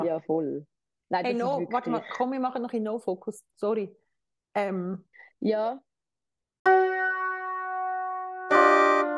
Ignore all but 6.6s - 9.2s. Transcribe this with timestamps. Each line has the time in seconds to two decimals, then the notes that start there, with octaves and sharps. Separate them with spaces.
6.66 F#4
8.51 D4 F4 G4 D#5 D6